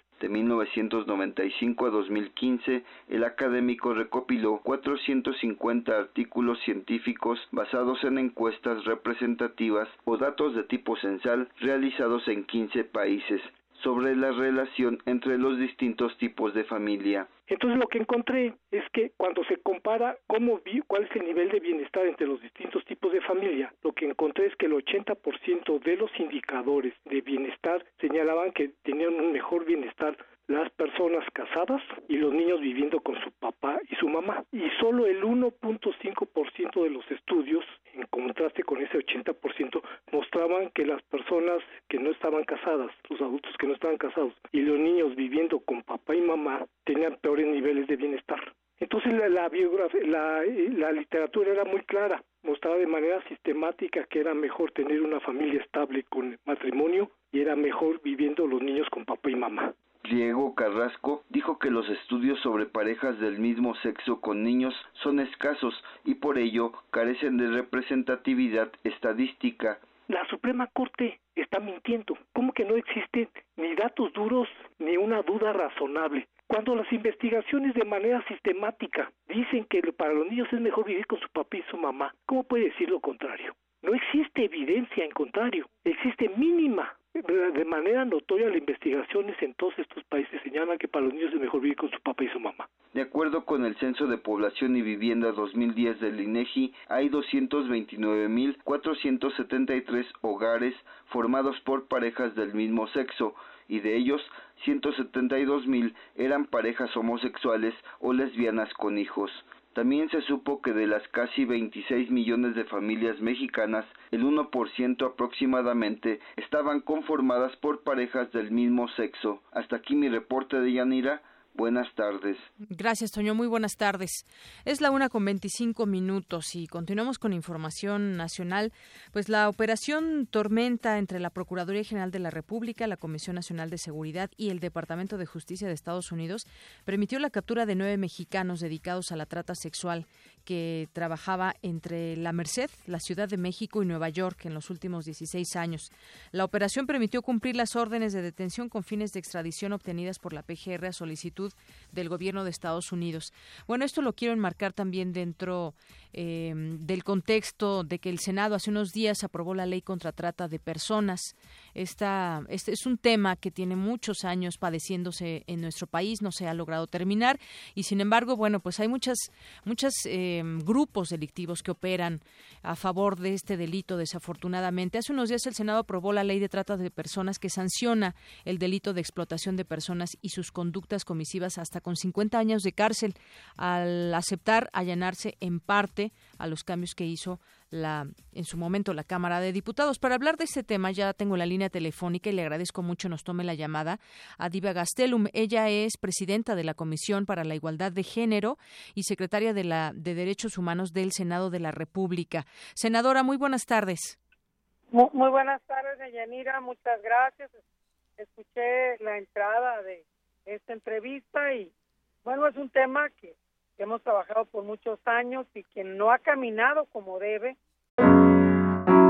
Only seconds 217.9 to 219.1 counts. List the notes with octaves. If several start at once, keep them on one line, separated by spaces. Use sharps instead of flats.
F#2 C#3 G#3 B3
F#3 C#4 E4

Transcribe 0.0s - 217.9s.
De 1995 a 2015, el académico recopiló 450 artículos científicos basados en encuestas representativas o datos de tipo censal realizados en 15 países sobre la relación entre los distintos tipos de familia. Entonces lo que encontré es que cuando se compara cómo cuál es el nivel de bienestar entre los distintos tipos de familia, lo que encontré es que el 80% de los indicadores de bienestar señalaban que tenían un mejor bienestar las personas casadas y los niños viviendo con su papá y su mamá. Y solo el 1.5% de los estudios, en contraste con ese 80%, mostraban que las personas que no estaban casadas, los adultos que no estaban casados y los niños viviendo con papá y mamá tenían peores niveles de bienestar. Entonces la, la, la, la literatura era muy clara, mostraba de manera sistemática que era mejor tener una familia estable con matrimonio y era mejor viviendo los niños con papá y mamá. Diego Carrasco dijo que los estudios sobre parejas del mismo sexo con niños son escasos y por ello carecen de representatividad estadística. La Suprema Corte está mintiendo. ¿Cómo que no existen ni datos duros ni una duda razonable? Cuando las investigaciones de manera sistemática dicen que para los niños es mejor vivir con su papá y su mamá, ¿cómo puede decir lo contrario? No existe evidencia en contrario, existe mínima de manera notoria las investigaciones en todos estos países señalan que para los niños es mejor vivir con su papá y su mamá. De acuerdo con el Censo de Población y Vivienda 2010 del INEGI, hay 229.473 hogares formados por parejas del mismo sexo y de ellos 172.000 eran parejas homosexuales o lesbianas con hijos. También se supo que de las casi 26 millones de familias mexicanas, el 1% aproximadamente estaban conformadas por parejas del mismo sexo. Hasta aquí mi reporte de Yanira. Buenas tardes. Gracias, Toño. Muy buenas tardes. Es la una con 25 minutos y continuamos con información nacional. Pues la operación Tormenta entre la Procuraduría General de la República, la Comisión Nacional de Seguridad y el Departamento de Justicia de Estados Unidos permitió la captura de nueve mexicanos dedicados a la trata sexual que trabajaba entre La Merced, la Ciudad de México y Nueva York en los últimos 16 años. La operación permitió cumplir las órdenes de detención con fines de extradición obtenidas por la PGR a solicitud del gobierno de Estados Unidos. Bueno, esto lo quiero enmarcar también dentro eh, del contexto de que el Senado hace unos días aprobó la ley contra trata de personas. Esta, este es un tema que tiene muchos años padeciéndose en nuestro país, no se ha logrado terminar y sin embargo, bueno, pues hay muchas, muchas eh, grupos delictivos que operan a favor de este delito, desafortunadamente. Hace unos días el Senado aprobó la ley de trata de personas que sanciona el delito de explotación de personas y sus conductas comisivas hasta con 50 años de cárcel al aceptar allanarse en parte a los cambios que hizo la en su momento la Cámara de Diputados. Para hablar de este tema ya tengo la línea telefónica y le agradezco mucho nos tome la llamada a Diva Gastelum. Ella es presidenta de la Comisión para la Igualdad de Género y secretaria de la de Derechos Humanos del Senado de la República. Senadora, muy buenas tardes. Muy, muy buenas tardes, Yanira. Muchas gracias. Escuché la entrada de esta entrevista y bueno, es un tema que hemos trabajado por muchos años y que no ha caminado como debe.